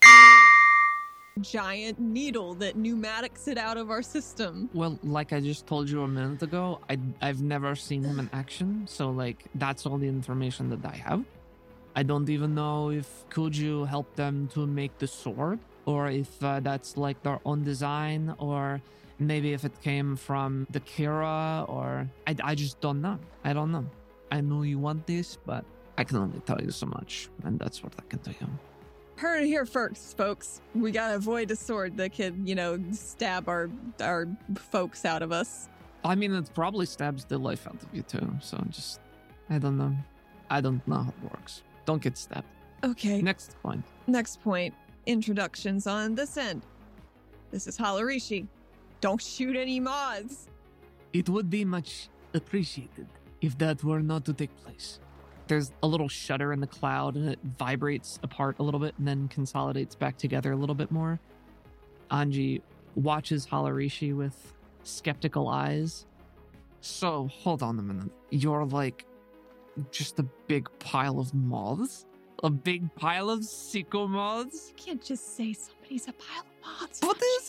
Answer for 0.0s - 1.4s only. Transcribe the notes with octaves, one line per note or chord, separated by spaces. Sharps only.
D6 A#6 C7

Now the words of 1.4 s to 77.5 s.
giant needle that pneumatics it out of our system? Well, like I just told you a minute ago, I I've never seen him in action, so like that's all the information that I have. I don't even know if Kuju helped them to make the sword, or if uh, that's like their own design, or maybe if it came from the Kira, or I, I just don't know. I don't know. I know you want this, but I can only tell you so much, and that's what I can tell you. Heard it here first, folks. We gotta avoid a sword that could, you know, stab our our folks out of us. I mean, it probably stabs the life out of you too. So just, I don't know. I don't know how it works. Don't get stabbed. Okay. Next point. Next point introductions on this end. This is Halarishi. Don't shoot any moths. It would be much appreciated if that were not to take place. There's a little shudder in the cloud and it vibrates apart a little bit and then consolidates back together a little bit more. Anji watches Halarishi with skeptical eyes. So, hold on a minute. You're like just a big pile of moths? A big pile of Siko moths? You can't just say somebody's a pile of moths. But there's